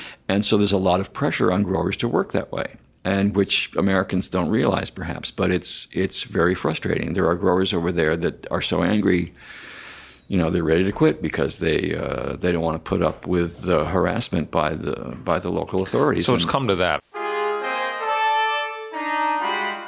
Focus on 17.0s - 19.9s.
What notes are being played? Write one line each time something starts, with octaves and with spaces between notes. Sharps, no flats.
G#3 F4 G4 G#4
A#3 C4 C5 D#5 G5 G#5
A4 D5
D4 D#4 A#5
G3 G#3 F4 F#4 G5 B5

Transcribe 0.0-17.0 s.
and so there's a lot of pressure on growers to work that way. And which Americans don't realize, perhaps, but it's it's very frustrating. There are growers over there that are so angry you know they're ready to quit because they uh, they don't want to put up with the harassment by the by the local authorities. so it's And come to that.